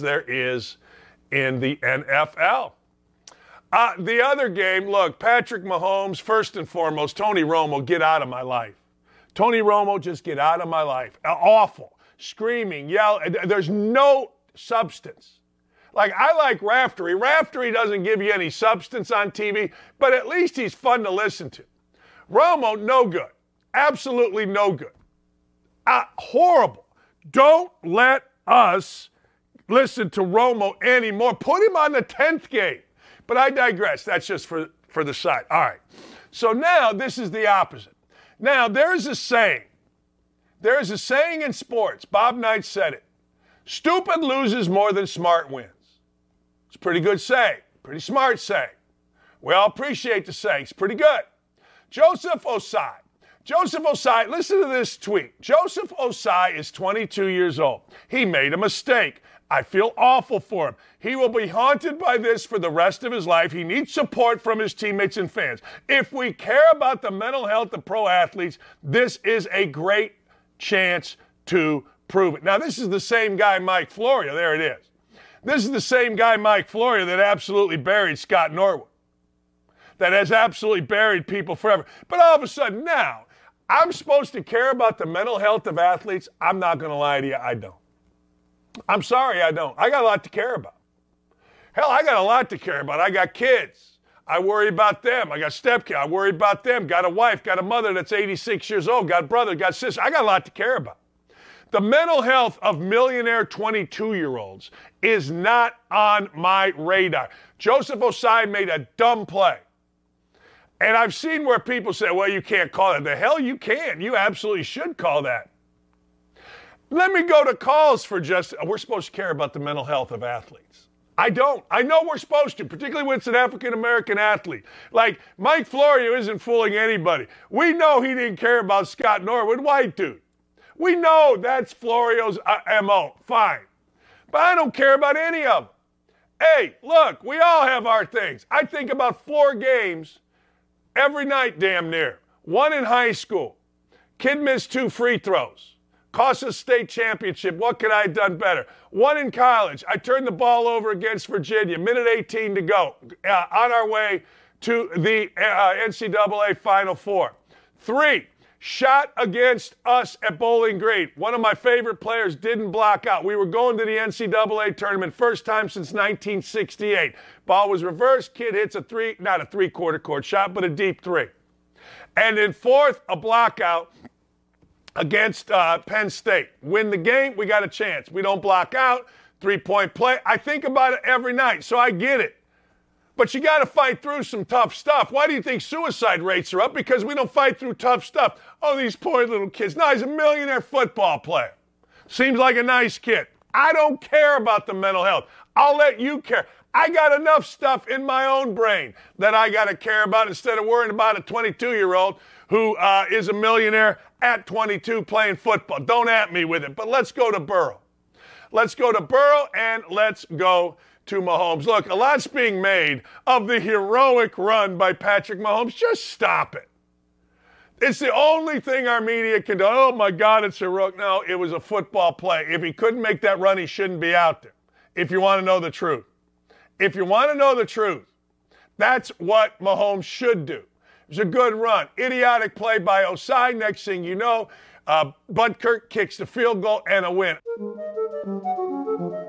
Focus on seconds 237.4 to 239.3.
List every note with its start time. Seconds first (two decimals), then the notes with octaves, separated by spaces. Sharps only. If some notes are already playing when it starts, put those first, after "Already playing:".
237.46 A#4
237.59 G#3
237.77 D#5
237.95 A4
238.12 D5
238.25 G3
238.44 F#5
238.57 F#4
238.69 C#4
238.86 A4
238.98 F3
239.11 D#5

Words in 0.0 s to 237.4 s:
there is in the NFL. Uh, the other game, look, Patrick Mahomes, first and foremost, Tony Romo, get out of my life. Tony Romo, just get out of my life. Uh, awful. Screaming, yell. There's no substance. Like, I like Raftery. Raftery doesn't give you any substance on TV, but at least he's fun to listen to. Romo, no good. Absolutely no good. Uh, horrible. Don't let us listen to Romo anymore. Put him on the 10th game. But I digress. That's just for, for the side. All right. So now this is the opposite. Now, there's a saying. There's a saying in sports. Bob Knight said it. Stupid loses more than smart wins. It's a pretty good saying. Pretty smart saying. We all appreciate the saying. It's pretty good. Joseph Ossai. Joseph Ossai, listen to this tweet. Joseph Ossai is 22 years old. He made a mistake. I feel awful for him. He will be haunted by this for the rest of his life. He needs support from his teammates and fans. If we care about the mental health of pro athletes, this is a great chance to prove it. Now, this is the same guy, Mike Florio. There it is. This is the same guy, Mike Florio, that absolutely buried Scott Norwood, that has absolutely buried people forever. But all of a sudden, now, I'm supposed to care about the mental health of athletes. I'm not going to lie to you, I don't. I'm sorry, I don't. I got a lot to care about. Hell, I got a lot to care about. I got kids. I worry about them. I got stepkids. I worry about them. Got a wife, got a mother that's 86 years old, got brother, got sister. I got a lot to care about. The mental health of millionaire 22 year olds is not on my radar. Joseph Ossai made a dumb play. And I've seen where people say, well, you can't call it. The hell you can. You absolutely should call that. Let me go to calls for just, we're supposed to care about the mental health of athletes. I don't. I know we're supposed to, particularly when it's an African American athlete. Like Mike Florio isn't fooling anybody. We know he didn't care about Scott Norwood, white dude. We know that's Florio's uh, MO. Fine. But I don't care about any of them. Hey, look, we all have our things. I think about four games every night, damn near. One in high school. Kid missed two free throws. Cost us state championship. What could I have done better? One in college. I turned the ball over against Virginia. Minute 18 to go. Uh, on our way to the uh, NCAA Final Four. Three, shot against us at Bowling Green. One of my favorite players didn't block out. We were going to the NCAA tournament, first time since 1968. Ball was reversed. Kid hits a three, not a three quarter court shot, but a deep three. And in fourth, a blockout against uh, Penn State. Win the game, we got a chance. We don't block out, three point play. I think about it every night, so I get it. But you got to fight through some tough stuff. Why do you think suicide rates are up? Because we don't fight through tough stuff. Oh, these poor little kids. Now he's a millionaire football player. Seems like a nice kid. I don't care about the mental health. I'll let you care. I got enough stuff in my own brain that I got to care about instead of worrying about a 22 year old who uh, is a millionaire at 22 playing football. Don't at me with it. But let's go to Burrow. Let's go to Burrow and let's go to Mahomes. Look, a lot's being made of the heroic run by Patrick Mahomes. Just stop it. It's the only thing our media can do. Oh my God, it's heroic. No, it was a football play. If he couldn't make that run, he shouldn't be out there. If you want to know the truth. If you want to know the truth, that's what Mahomes should do. It was a good run. Idiotic play by Ossai. Next thing you know, uh, Butker kicks the field goal and a win.